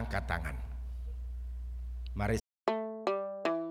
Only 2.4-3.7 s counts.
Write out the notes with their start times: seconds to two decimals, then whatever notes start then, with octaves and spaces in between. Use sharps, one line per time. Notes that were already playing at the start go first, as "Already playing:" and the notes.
2.68 A3
3.07 G3
3.45 E3